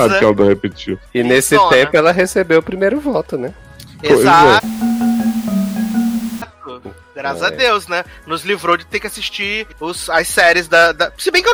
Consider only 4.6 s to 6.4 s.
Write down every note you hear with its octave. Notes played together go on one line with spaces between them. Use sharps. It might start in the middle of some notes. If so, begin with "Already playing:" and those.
A3
A#3
A#3
A3
G3
A3
A#3
A3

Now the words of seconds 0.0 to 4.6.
sabe que ela não repetiu. E nesse tempo ela recebeu o primeiro voto, né? Pois